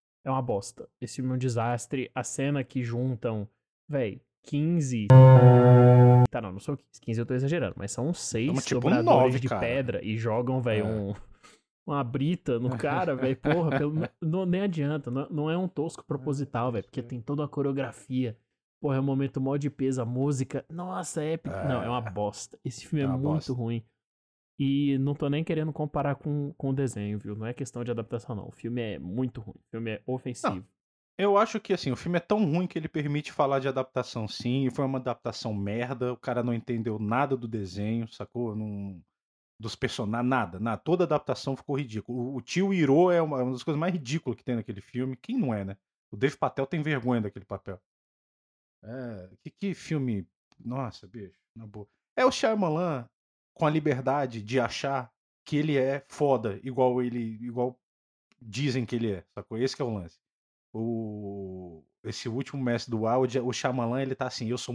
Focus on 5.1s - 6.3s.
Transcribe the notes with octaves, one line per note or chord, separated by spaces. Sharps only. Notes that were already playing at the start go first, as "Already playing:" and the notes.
Already playing: C3
B2